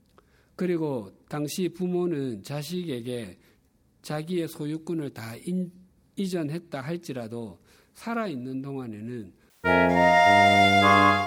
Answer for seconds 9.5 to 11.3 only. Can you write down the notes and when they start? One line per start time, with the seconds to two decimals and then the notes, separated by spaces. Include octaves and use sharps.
9.65 F2 A#4 E5 G#5
9.96 D#5 F5 A#5
10.27 G2
10.82 D4 G#4 C6 C#6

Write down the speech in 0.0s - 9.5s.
그리고 당시 부모는 자식에게 자기의 소유권을 다 인, 이전했다 할지라도 살아있는 동안에는